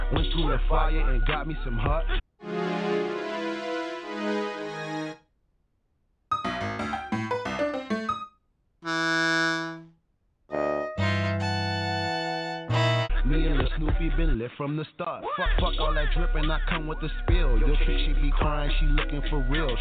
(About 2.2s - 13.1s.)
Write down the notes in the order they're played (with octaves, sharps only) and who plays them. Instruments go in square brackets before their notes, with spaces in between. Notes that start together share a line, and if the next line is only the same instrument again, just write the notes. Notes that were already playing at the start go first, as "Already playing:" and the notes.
[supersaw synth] D3 F3 G#3 F4 F#4 G#4
E4 F4 B4
G#3 D#4 G#4 B4 D#5
D#3 G#5 A#6
[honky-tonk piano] D#6
B1
G#1
D2
G5
A2
B4
C2
D4
C4
A3
D#6
[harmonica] E3
[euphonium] D2 [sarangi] D#5
[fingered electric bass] G2 [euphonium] E3 [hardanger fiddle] D#4 F4 [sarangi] E5
[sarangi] F#5 [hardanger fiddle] A5
[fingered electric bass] A#2 [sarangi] D#3 [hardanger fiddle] D#4 E4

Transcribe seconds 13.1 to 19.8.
Me and the Snoopy been lit from the start. Fuck, fuck all that dripping, I come with the spill. Your chick, she be crying, she looking for real.